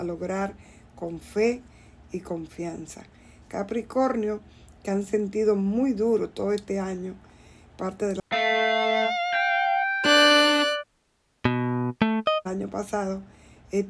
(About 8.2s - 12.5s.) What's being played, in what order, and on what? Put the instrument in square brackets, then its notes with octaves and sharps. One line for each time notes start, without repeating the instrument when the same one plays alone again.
[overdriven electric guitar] A3 [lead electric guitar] F5
[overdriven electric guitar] G5
[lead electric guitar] D4 [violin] D5 F#6
[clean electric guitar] B2
A3
D#5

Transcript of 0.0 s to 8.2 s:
lograr con fe y confianza. Capricornio, que han sentido muy duro todo este año, parte del